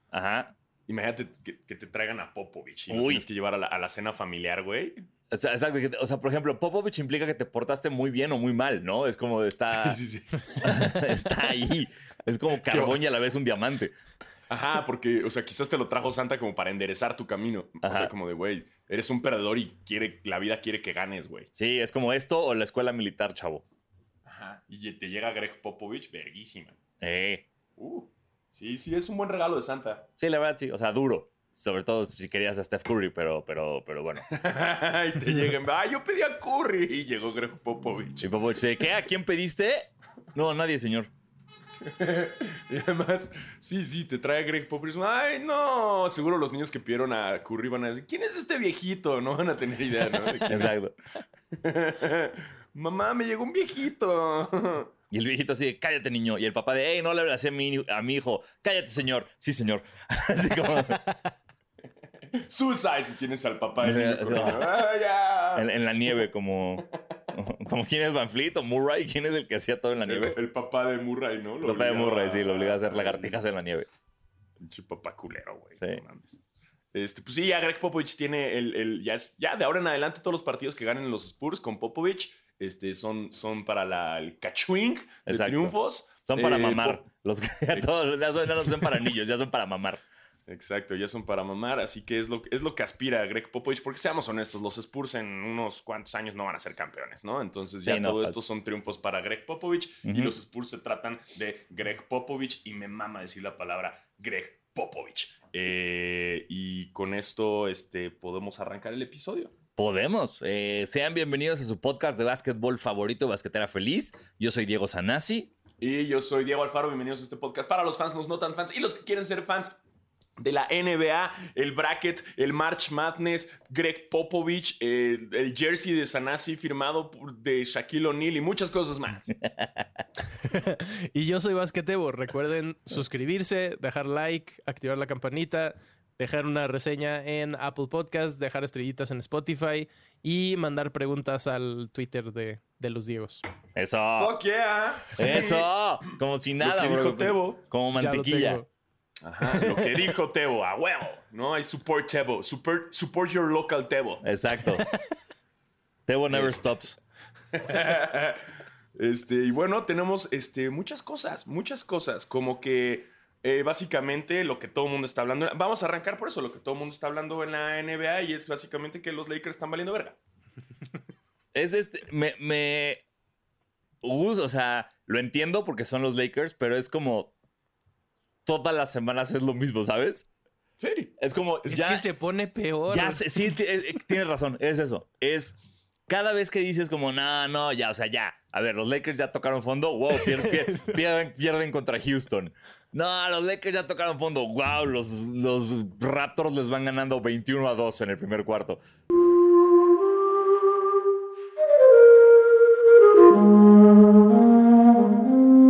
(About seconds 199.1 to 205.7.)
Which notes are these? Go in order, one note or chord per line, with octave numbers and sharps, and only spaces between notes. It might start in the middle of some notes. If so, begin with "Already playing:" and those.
Already playing: F4
G4
D#5
D5
C5
A#4
A#4
G#4
F4
G#3
A#3
G#3
A#3
C4